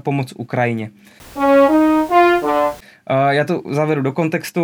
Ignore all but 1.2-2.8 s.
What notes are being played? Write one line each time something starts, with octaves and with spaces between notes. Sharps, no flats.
C#4
D#4
F4
D3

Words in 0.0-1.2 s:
pomoc Ukrajině.